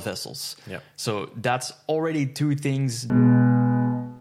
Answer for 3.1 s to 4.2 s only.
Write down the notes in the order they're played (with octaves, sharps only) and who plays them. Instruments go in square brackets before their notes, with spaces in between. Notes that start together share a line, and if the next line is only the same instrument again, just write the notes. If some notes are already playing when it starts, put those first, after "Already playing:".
Already playing: [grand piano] B2 G#3